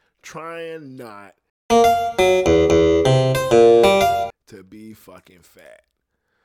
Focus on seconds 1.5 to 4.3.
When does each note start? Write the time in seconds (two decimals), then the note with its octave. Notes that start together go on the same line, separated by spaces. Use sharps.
1.70 A#3
1.84 F5
2.19 F#3
2.46 E2
2.70 E2
3.05 C3
3.35 C5
3.51 A#2
3.84 G3
4.01 F5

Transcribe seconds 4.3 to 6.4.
to be fucking fat.